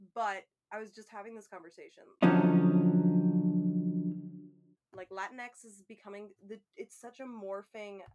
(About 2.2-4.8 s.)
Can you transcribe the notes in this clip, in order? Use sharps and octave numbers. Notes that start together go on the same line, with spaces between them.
D3 F3 F#3 C#4 D#4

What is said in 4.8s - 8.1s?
like latinx is becoming the it's such a morphing